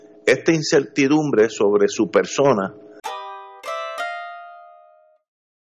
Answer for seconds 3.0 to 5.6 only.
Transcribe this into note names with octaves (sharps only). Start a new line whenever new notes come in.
G4 A4 B4 D#5
C5 D5 E5
D#5 F5